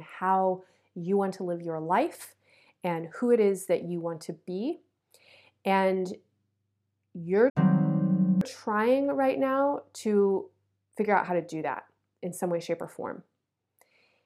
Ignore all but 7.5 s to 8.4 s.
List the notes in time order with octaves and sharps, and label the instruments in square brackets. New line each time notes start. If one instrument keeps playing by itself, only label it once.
[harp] D#3 F#3 G3 C4